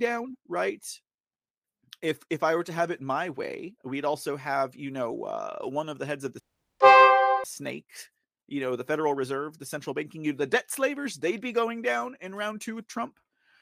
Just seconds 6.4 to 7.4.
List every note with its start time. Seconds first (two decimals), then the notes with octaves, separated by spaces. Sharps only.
6.83 G4 C5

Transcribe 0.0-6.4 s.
down right if if i were to have it my way we'd also have you know uh, one of the heads of the